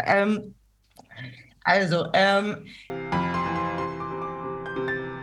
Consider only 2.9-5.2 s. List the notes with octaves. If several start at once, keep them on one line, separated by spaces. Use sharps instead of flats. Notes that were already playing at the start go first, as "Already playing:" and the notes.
Already playing: C3 E3 F5
F2 B5
C6
E3
C6
C3 C6
D6
C3
D6
C3
G6
C3
A6